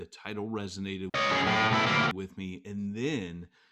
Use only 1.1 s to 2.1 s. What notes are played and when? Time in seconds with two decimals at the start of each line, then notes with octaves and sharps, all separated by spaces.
1.15 C#5 D#5
1.31 F#2 G#4
1.47 A2
1.72 B1 E4
1.86 D2 A#3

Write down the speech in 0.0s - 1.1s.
the title resonated